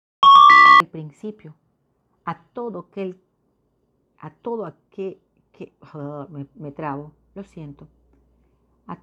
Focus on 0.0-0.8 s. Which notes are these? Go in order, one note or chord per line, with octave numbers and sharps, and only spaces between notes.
C#6
D6
B6
C#6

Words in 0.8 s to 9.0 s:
el principio. A todo aquel, a todo aquel que, me, me trabo, lo siento. A